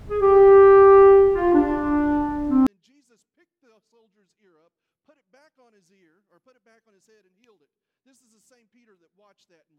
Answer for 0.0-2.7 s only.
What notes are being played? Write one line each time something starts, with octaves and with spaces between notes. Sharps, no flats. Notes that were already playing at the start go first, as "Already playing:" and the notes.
G#4
G4
F4
D4
C4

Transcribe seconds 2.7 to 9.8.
then Jesus picked the soldier's ear up, put it back on his ear, or put it back on his head and healed it. This is the same Peter that watched that and